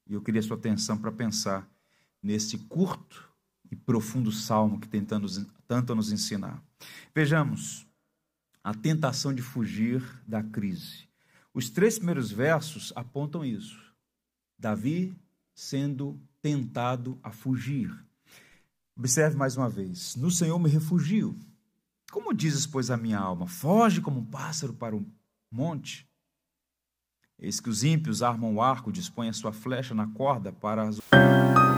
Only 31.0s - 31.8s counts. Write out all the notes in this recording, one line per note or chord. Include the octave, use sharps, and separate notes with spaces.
C3 G3 C#4 F4 G6
D#6